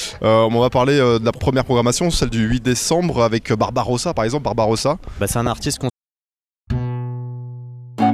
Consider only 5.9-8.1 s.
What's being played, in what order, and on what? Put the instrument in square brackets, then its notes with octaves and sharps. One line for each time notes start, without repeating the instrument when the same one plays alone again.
[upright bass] B2
[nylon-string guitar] A2 C#4 F#5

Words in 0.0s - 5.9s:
Euh, on va parler euh, de la première programmation, celle du 8 décembre avec Barbarossa par exemple. Barbarossa, Bah, c'est un artiste qu'on